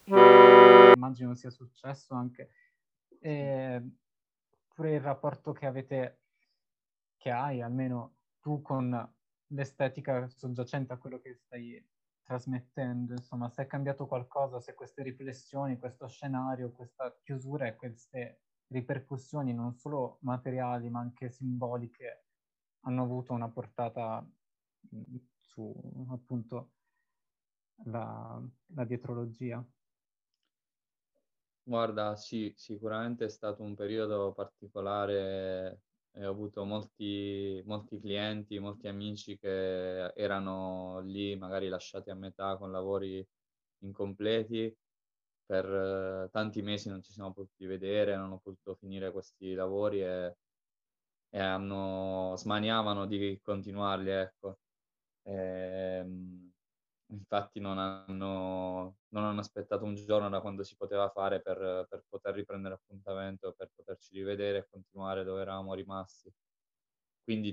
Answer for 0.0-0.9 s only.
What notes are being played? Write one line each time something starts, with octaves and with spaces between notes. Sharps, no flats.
B2 G3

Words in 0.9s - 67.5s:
immagino sia successo anche, e pure il rapporto che avete che hai, almeno tu con l'estetica soggiacente a quello che stai trasmettendo, insomma, se è cambiato qualcosa, se queste riflessioni, questo scenario, questa chiusura e queste ripercussioni non solo materiali ma anche simboliche hanno avuto una portata su appunto la, la dietrologia. Guarda, sì, sicuramente è stato un periodo particolare e ho avuto molti, molti clienti, molti amici che erano lì magari lasciati a metà con lavori incompleti. Per eh, tanti mesi non ci siamo potuti vedere, non ho potuto finire questi lavori e, e hanno, smaniavano di continuarli, ecco. E, ehm, infatti non hanno, non hanno, aspettato un giorno da quando si poteva fare per, per, poter riprendere appuntamento, per poterci rivedere e continuare dove eravamo rimasti. Quindi